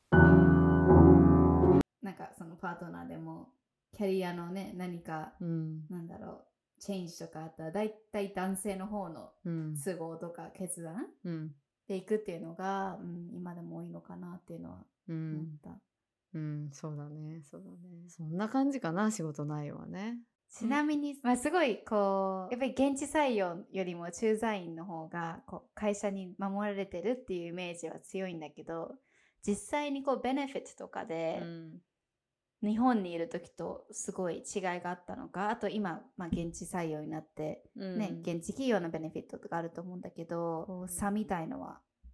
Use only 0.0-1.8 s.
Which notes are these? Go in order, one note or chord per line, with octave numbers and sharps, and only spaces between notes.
E2 C#3 F#3 F#6
E2 C#3 F#3
C#3 F#3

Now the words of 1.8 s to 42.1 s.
なんかそのパートナーでもキャリアのね何かうん。なんだろうチェンジとかあったら大体男性の方のうん。都合とか決断うん。でいくっていうのが、うん、今でも多いのかなっていうのはう思っん、た。うん、そうだね。そうだね。そんな感じかな仕事内容はね。ちなみに、まあ、すごいこうやっぱり現地採用よりも駐在員の方がこう会社に守られてるっていうイメージは強いんだけど実際にこうベネフィットとかで、うん日本にいる時とすごい違いがあったのかあと今、まあ、現地採用になって、ね現地企業のベネフィットとかあると思うんだけど、こう。差みたいのは